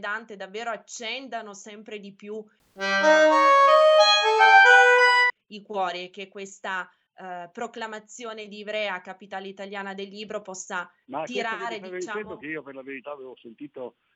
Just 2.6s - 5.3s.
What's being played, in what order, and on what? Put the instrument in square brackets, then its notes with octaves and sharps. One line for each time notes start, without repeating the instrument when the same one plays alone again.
[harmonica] G3
D#4
C#5
D#5
G#5
A4
G5
B4
B5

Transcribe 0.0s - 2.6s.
Dante, davvero accendano sempre di più